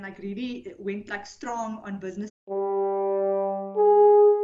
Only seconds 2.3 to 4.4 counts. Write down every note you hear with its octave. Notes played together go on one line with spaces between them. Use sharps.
G3
G#4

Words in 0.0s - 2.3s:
like really went like strong on business